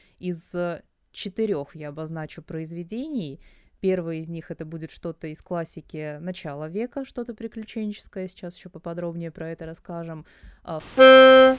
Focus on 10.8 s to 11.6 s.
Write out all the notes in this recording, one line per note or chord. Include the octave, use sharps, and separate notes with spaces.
C4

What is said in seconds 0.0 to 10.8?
из четырех, я обозначу, произведений. Первое из них это будет что-то из классики начала века, что-то приключенческое, сейчас еще поподробнее про это расскажем. А